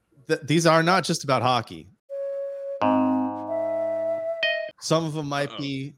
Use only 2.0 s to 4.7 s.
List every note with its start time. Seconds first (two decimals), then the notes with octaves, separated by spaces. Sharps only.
2.10 C#5
2.82 G#2 C4
3.49 E5
4.43 D#5